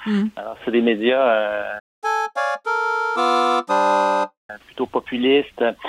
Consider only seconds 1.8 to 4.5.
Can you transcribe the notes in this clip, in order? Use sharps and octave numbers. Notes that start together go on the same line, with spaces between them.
A4 G#5
C#5 D5 F5 G#5
A4 A#4
B3 F4 D6 E6
G3 D4 C5 D#6